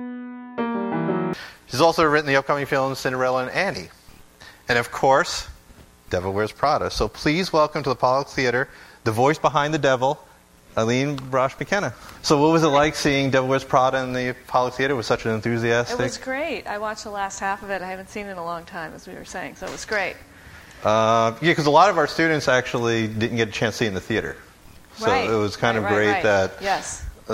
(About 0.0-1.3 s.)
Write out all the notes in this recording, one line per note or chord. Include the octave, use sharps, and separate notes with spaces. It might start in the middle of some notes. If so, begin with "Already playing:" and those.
Already playing: B3
A#3
G3
E3
F#3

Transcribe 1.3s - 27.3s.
She's also written the upcoming films Cinderella and Annie. And of course, Devil Wears Prada. So please welcome to the Pollock Theater the voice behind the devil, Aline Brosh McKenna. So, what was it like seeing Devil Wears Prada in the Pollock Theater with such an enthusiastic? It was great. I watched the last half of it. I haven't seen it in a long time, as we were saying, so it was great. Uh, yeah, because a lot of our students actually didn't get a chance to see it in the theater. So right. it was kind right, of great right, that yes, they.